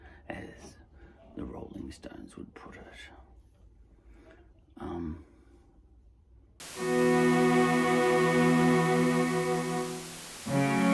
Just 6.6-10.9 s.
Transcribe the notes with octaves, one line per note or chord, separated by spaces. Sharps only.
E3 B3 F#4
C#3 F#3 A3 C#4